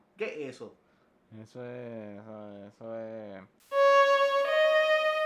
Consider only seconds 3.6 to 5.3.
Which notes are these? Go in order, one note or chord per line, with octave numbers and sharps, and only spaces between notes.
C#5
D#5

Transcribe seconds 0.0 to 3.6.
¿Qué es eso? Eso es, eso es, eso es,